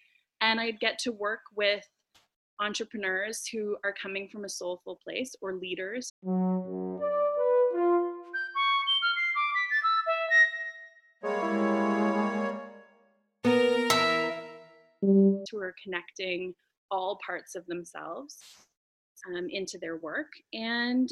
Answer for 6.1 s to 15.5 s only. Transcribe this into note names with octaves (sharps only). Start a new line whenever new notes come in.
F#3
F#2
D5
B4
F4
G6
C#6
G7
F6
C7
D6
B6
A6
E6
E5
A#6
G3 G#3 A#3 C#5
G#3 E4
B3 A#4
E3 E5
G3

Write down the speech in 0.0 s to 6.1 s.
And I'd get to work with entrepreneurs who are coming from a soulful place or leaders